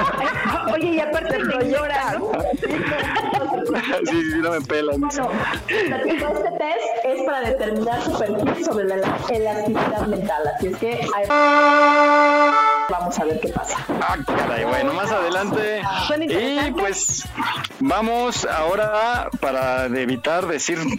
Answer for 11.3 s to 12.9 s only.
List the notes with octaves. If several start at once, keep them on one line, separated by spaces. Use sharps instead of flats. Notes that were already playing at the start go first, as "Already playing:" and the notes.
Already playing: D4
A4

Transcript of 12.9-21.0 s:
vamos a ver qué pasa. Ah, caray, bueno, más adelante. Y pues vamos ahora, para evitar decir